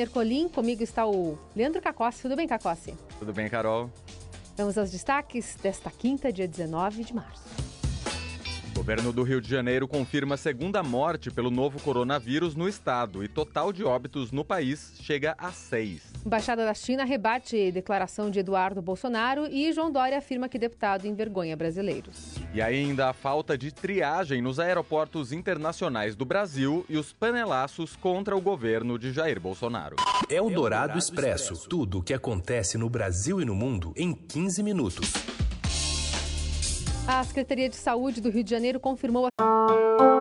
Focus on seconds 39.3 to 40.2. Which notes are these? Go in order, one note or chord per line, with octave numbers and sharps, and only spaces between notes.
A3
A3
C4